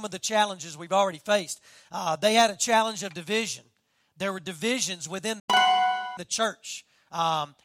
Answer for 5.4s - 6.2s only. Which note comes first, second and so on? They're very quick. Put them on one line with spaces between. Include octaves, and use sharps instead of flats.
B5 F#5 C6